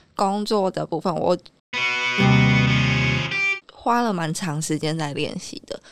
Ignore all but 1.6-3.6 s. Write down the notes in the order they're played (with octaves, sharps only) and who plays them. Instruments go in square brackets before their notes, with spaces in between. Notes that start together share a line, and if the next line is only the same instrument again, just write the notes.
[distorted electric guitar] B3 F#4
[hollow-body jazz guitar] D#2 C3 G3
[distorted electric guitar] F3 C#4
G4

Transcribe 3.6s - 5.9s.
花了蛮长时间在练习的。